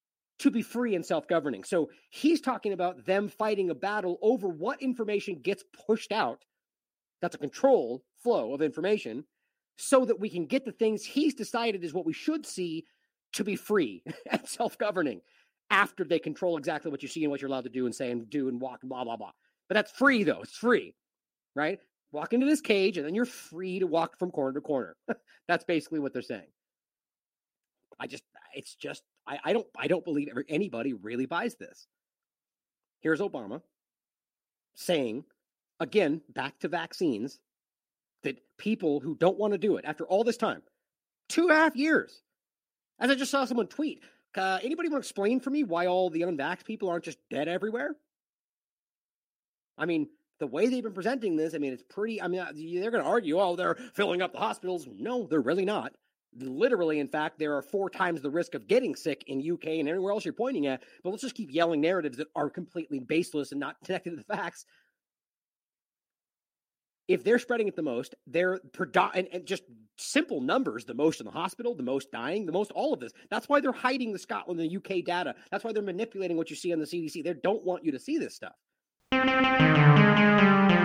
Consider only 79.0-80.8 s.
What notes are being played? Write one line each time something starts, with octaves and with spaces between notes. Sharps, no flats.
C4
C4
C4
D#3
D3
G#3
G#3
G3
F3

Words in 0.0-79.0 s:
to be free and self governing. So he's talking about them fighting a battle over what information gets pushed out. That's a control flow of information so that we can get the things he's decided is what we should see to be free and self governing after they control exactly what you see and what you're allowed to do and say and do and walk blah, blah, blah. But that's free, though. It's free, right? Walk into this cage and then you're free to walk from corner to corner. that's basically what they're saying. I just, it's just I, I don't I don't believe anybody really buys this. Here's Obama saying again back to vaccines that people who don't want to do it after all this time, two and a half years, as I just saw someone tweet, uh, anybody want to explain for me why all the unvaxxed people aren't just dead everywhere? I mean, the way they've been presenting this, I mean, it's pretty. I mean, they're going to argue, oh, they're filling up the hospitals. No, they're really not literally in fact there are four times the risk of getting sick in uk and anywhere else you're pointing at but let's just keep yelling narratives that are completely baseless and not connected to the facts. If they're spreading it the most they're and, and just simple numbers the most in the hospital the most dying the most all of this. That's why they're hiding the scotland and the uk data. That's why they're manipulating what you see on the cdc they don't want you to see this stuff.